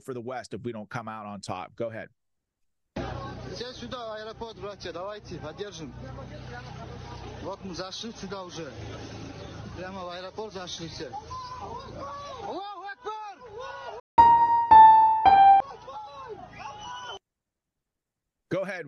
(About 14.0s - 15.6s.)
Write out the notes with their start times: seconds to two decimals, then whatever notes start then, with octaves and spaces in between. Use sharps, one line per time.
14.18 A#5
14.71 A5
15.26 G5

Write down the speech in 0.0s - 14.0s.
for the West if we don't come out on top. Go ahead. Все сюда, аэропорт, братья, давайте, поддержим. Вот мы зашли сюда уже. Прямо в аэропорт зашли все.